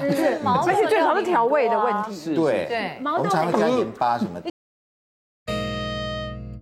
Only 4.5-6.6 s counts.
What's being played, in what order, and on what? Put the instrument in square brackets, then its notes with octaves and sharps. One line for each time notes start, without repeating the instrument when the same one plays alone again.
[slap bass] B1 F3 [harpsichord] G#2 A#3 [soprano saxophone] D#5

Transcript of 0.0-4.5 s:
是， 而且最常是调味的问题。对对，我们常会加盐巴什么的。